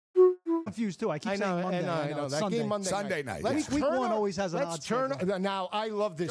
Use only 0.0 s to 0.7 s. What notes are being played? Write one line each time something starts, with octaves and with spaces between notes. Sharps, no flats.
F#4
E4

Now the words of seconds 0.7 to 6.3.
confused, too. I keep I know, saying Monday. I know. I I know, know. That Sunday. game Monday. Sunday night. night, Let's yeah. Week turn one on- always has an let's odd turn schedule. Now I love this.